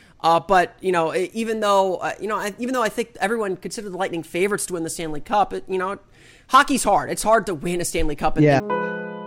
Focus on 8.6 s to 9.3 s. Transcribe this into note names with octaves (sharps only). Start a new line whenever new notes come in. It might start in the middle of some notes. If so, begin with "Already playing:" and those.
Already playing: G#3
F3 B4